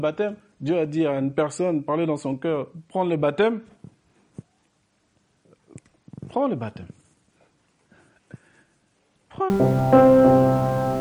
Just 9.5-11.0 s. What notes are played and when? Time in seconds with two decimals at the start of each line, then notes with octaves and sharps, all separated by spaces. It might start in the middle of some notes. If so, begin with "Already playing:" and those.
Already playing: G3
9.60 C3
9.93 C4
10.24 C3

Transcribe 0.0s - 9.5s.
baptême. Dieu a dit à une personne, parler dans son cœur, prends le baptême. Prends le baptême. Prends